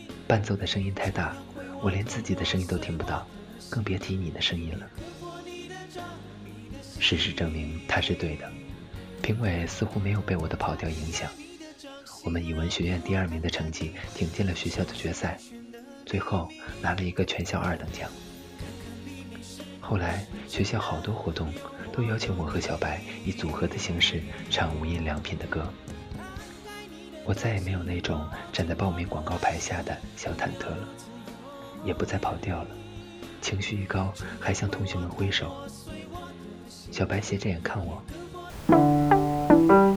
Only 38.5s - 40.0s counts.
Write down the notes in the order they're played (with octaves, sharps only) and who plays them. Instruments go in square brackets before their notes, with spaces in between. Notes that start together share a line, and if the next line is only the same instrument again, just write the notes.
[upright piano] E3
[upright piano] D3 [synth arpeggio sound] E4
[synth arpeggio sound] G4
[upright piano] E3 [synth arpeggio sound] D4
[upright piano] G3